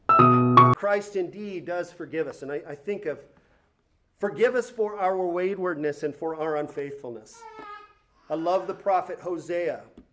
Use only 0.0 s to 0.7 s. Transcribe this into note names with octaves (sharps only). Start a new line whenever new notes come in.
E6
B2 D#6
B2 C#6